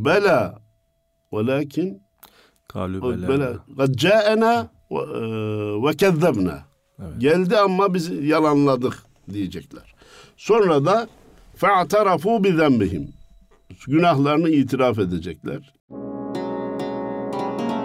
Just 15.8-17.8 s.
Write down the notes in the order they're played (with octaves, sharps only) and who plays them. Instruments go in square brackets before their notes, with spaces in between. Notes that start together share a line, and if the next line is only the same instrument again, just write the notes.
[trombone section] C2 B2 G#3 C#4
[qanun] F#3
F#3
G3
F#3
A#3
A3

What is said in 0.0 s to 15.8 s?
bela velakin Kalu bela. Kad ca'ena ve e, kezzebna. Geldi ama biz yalanladık diyecekler. Sonra da fe'tarafu bi zembihim. Günahlarını itiraf edecekler.